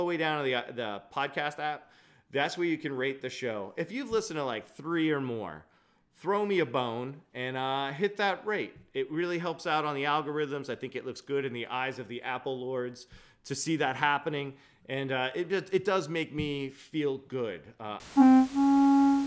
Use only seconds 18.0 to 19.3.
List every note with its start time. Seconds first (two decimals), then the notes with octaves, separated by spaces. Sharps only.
18.17 C#4
18.20 C4
18.51 C#4